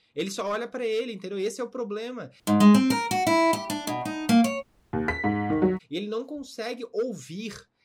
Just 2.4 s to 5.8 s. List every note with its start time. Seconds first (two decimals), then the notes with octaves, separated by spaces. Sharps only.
2.47 G#2
2.60 G#3
2.74 C4
2.90 A#4
3.11 F#4
3.27 E4
3.53 G4
3.70 D4
3.87 B2
4.05 D#4
4.29 A#3
4.44 C#5
4.93 D#2
5.08 B6
5.24 G#2
5.50 D#3
5.62 F#3